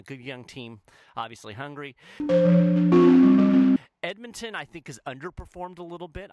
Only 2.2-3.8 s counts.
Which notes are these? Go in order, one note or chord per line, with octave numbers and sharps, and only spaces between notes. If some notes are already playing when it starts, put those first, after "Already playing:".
Already playing: D4
F3 C5
F3
D4
D4
C4 F4
C4
G3
G3
C4